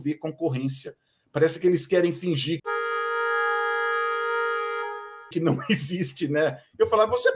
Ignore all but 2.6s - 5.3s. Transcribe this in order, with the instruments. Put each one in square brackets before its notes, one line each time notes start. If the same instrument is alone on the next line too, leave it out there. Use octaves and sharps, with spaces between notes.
[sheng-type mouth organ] G#4 A#4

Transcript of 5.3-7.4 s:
que não existe, né? Eu falava, você